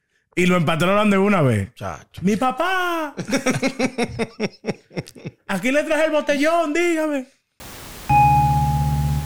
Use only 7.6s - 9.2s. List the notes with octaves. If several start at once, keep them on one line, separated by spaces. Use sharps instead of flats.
D2 C3 D4 G#5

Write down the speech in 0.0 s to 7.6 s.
Y lo empatronan de una vez. Chacho. ¡Mi papá! Aquí le traje el botellón, dígame.